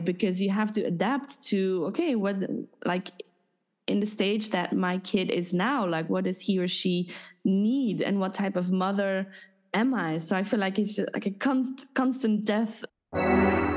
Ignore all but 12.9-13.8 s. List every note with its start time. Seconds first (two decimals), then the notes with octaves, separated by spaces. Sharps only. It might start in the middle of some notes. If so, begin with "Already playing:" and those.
13.12 E2 G2 F#3 B6 C#7 E7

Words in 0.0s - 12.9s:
because you have to adapt to okay what like in the stage that my kid is now like what does he or she need and what type of mother am i so i feel like it's just like a const- constant death